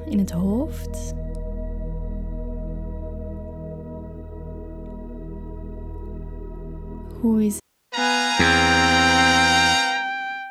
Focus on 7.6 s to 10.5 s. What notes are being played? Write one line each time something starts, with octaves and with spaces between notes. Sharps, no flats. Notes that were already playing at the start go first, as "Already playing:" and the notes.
B3 B4 F5 G#5 A#5
E2 C4 G5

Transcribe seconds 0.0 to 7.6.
in het hoofd? Hoe is